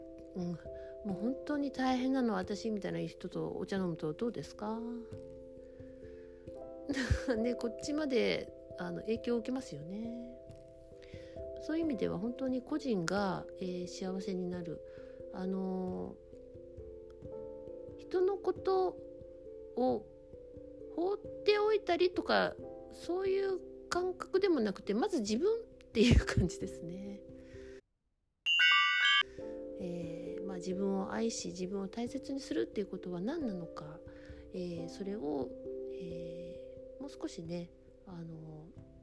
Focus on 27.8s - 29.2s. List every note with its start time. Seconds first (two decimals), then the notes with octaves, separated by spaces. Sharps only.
28.46 F7 F#7
28.59 F#6 G6 B6 C#7 F7 F#7
28.72 D6
29.01 F#6 G#6 G7